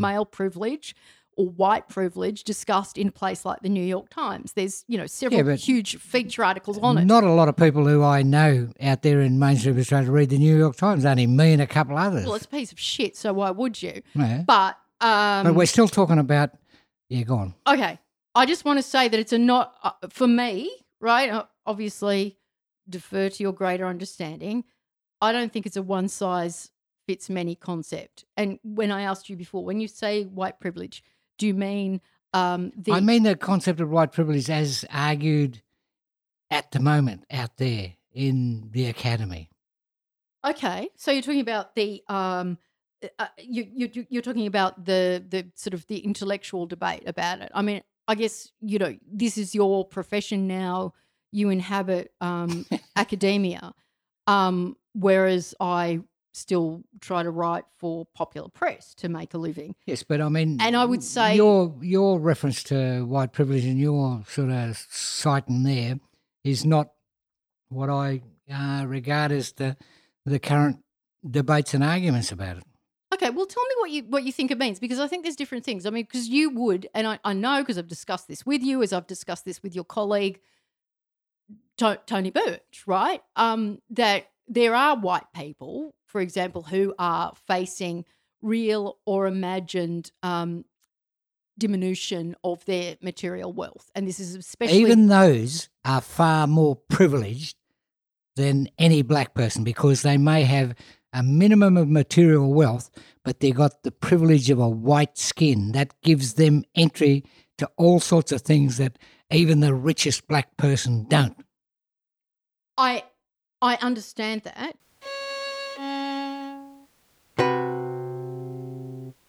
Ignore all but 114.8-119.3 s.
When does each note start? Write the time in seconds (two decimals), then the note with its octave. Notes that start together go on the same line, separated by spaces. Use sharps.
115.04 C#5
115.79 C#4
117.39 C3 F#4 B4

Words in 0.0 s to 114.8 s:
male privilege or white privilege discussed in a place like the New York Times. There's, you know, several but huge feature articles on it. Not a lot of people who I know out there in mainstream Australia read the New York Times. Only me and a couple others. well, it's a piece of shit, so why would you? Yeah. But um but we're still talking about. Yeah, go on. Okay. I just want to say that it's a not, uh, for me, right? uh, Obviously, defer to your greater understanding. I don't think it's a one size fits many concept. And when I asked you before, when you say white privilege, do you mean um, the. I mean the concept of white privilege as argued at the moment out there in the academy. Okay, so you're talking about the um, uh, you you you're talking about the the sort of the intellectual debate about it. I mean, I guess you know this is your profession now. You inhabit um, academia, um, whereas I still try to write for popular press to make a living. Yes, but I mean, And I would say- your your reference to white privilege and your sort of citing there is not what I uh, regard as the the current debates and arguments about it. Okay, well, tell me what you what you think it means because I think there's different things. I mean, because you would, and I, I know because I've discussed this with you, as I've discussed this with your colleague To- Tony Birch, right? Um, that there are white people, for example, who are facing real or imagined um, diminution of their material wealth, and this is especially Even those are far more privileged than any black person because they may have a minimum of material wealth, but they got the privilege of a white skin that gives them entry to all sorts of things that even the richest black person don't. I I understand that.